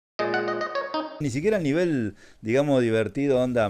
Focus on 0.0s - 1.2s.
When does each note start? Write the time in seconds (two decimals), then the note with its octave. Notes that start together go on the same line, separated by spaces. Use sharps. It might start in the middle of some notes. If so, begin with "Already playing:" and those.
0.19 A#2 G#3 D#5
0.34 F#5
0.48 D#5
0.61 D#5
0.75 C#5
0.94 D#4